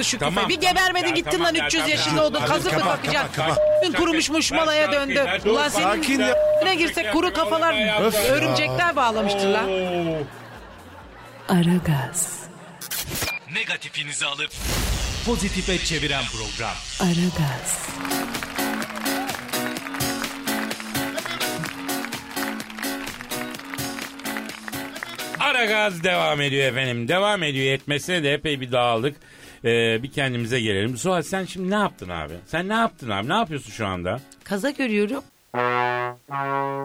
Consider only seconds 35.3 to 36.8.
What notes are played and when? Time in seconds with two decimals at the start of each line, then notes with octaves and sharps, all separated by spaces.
35.54 B2
36.30 C#3